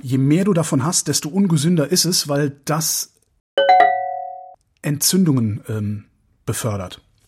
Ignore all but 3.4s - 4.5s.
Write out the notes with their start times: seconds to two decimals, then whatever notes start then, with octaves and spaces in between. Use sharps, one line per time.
3.58 C#5
3.69 F#5
3.80 F5